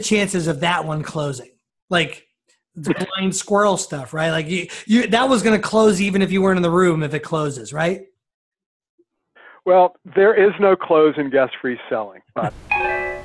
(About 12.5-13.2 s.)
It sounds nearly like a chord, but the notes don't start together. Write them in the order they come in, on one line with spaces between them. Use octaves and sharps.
G#5 F#4 C5 D5 E5